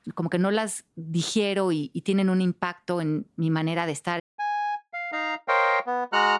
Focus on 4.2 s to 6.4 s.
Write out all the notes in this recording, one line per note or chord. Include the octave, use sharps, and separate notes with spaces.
G#5
F5
D#4 F5 A#5
A#4 C5 C#5 D#5 F5 G5
B3
G#3 F#4 F#5 A#5 F6 F#6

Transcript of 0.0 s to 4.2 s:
como que no las digiero y, y tienen un impacto en mi manera de estar